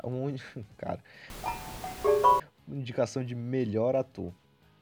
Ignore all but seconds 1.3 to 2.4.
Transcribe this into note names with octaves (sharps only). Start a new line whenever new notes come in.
F#5 A5 A#5
F#5
G4 G#4 D5 A5
C5 F#5 B5 C#6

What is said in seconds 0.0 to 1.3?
Um, cara,